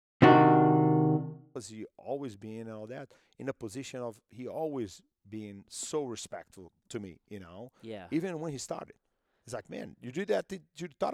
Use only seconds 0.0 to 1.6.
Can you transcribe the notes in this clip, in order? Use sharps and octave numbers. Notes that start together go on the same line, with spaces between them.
C3 D#3 D4 F#4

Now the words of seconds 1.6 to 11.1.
as he always been and all that in a position of he always being so respectful to me. You know, Yeah. even when he started. He's like, man, you do that? Did you thought